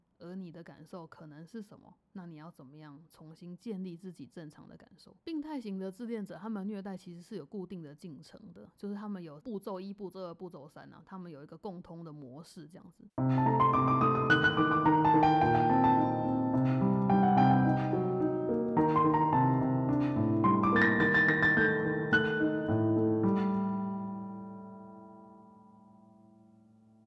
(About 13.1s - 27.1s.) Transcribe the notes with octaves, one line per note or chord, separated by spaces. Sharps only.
C3
A5
A3 A#5
C6
C3 D6
D6
A3 D#6
D#6
D#3 F#6
F#6
D#3 D6
D6
D#3 A#5
A5
D#3
G5
A#2 G5
G5
C4 A5
A5
D#4
C4
C3
G3
G3 G5
F#5
C3 G5
G5
D#4
F#3
D#4
A#3
D#3 A#5
C6
D#3
A#5
C3 A5
C3
D4
A2
G3 C6
D6
A#3 A6
A#6
D#3 A6
A6
D#3 A#6
A6
A3 G6
D#3
A3 F#6
D#4
A2
A3
G3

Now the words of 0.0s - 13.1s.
而你的感受可能是什么？那你要怎么样重新建立自己正常的感受？病态型的自恋者，他们虐待其实是有固定的进程的，就是他们有步骤一、步骤二、步骤三啊，他们有一个共通的模式这样子。